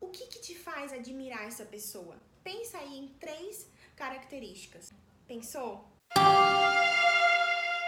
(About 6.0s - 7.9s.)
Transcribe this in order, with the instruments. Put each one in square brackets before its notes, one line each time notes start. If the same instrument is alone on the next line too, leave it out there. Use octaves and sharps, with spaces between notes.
[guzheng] G4 [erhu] F5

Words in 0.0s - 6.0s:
O que, que te faz admirar essa pessoa? Pensa aí em três características. Pensou?